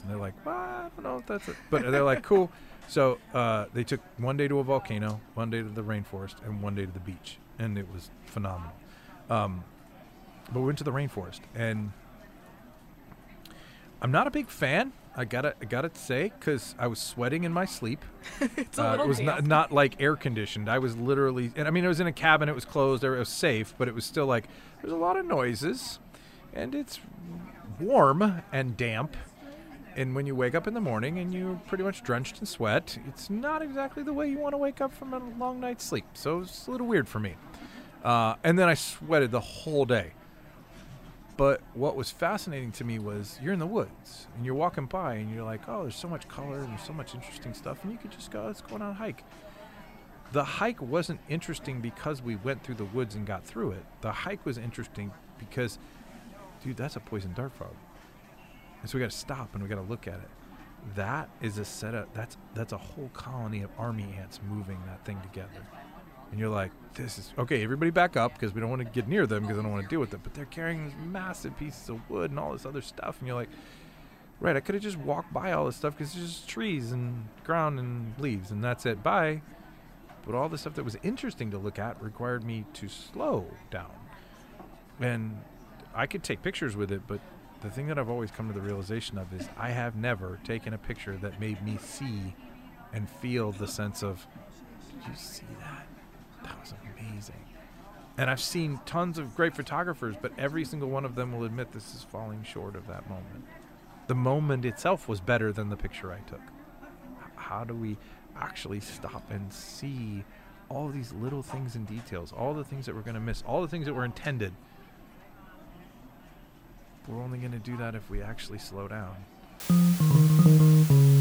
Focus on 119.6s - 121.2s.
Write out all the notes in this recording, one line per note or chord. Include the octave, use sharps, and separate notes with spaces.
F3
D#3
C#3
D#3
D#3
F3
D#3
D#3
C#3